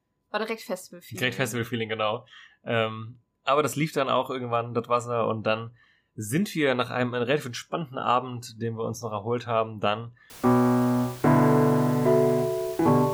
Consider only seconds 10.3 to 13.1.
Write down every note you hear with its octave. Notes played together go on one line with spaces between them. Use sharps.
B2 F#4 C#5 G5 B5 D6
B2 D3 E4 A4 E5 B5
F#4 A4 E5 B5
E3
B2 D3 G4 D5 A5 C#6